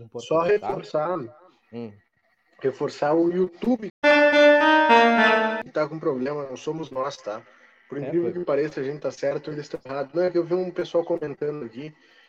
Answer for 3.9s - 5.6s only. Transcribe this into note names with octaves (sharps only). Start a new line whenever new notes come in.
D4
D4
D#4
A#3
A3